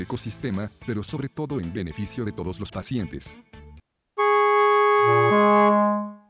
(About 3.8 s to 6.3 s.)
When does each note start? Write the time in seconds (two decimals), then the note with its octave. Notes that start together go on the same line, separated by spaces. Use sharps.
4.18 G#4 C#6
5.01 A#2
5.31 G#3